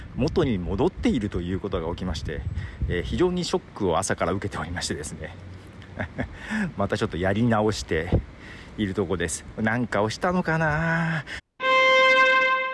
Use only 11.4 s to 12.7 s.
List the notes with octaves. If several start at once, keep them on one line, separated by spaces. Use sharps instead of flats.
C5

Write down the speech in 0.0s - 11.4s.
元に戻っているということが起きまして、えー、非常にショックを朝から受けておりましてですね。またちょっとやり直しているとこです。なんか押したのかな？